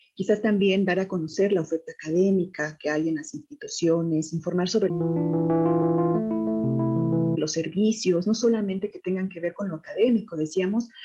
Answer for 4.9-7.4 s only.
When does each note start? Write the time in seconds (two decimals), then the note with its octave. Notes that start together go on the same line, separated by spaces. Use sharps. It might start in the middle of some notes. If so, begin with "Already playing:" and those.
Already playing: E3 F4
5.00 E3
5.16 D4
5.33 E3
5.50 E3
5.65 F4
5.82 E3
5.98 F4
6.15 A3
6.31 E4
6.47 A3
6.64 C3
6.79 E4
6.96 E3
7.12 E3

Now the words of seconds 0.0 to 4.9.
Quizás también dar a conocer la oferta académica que hay en las instituciones, informar sobre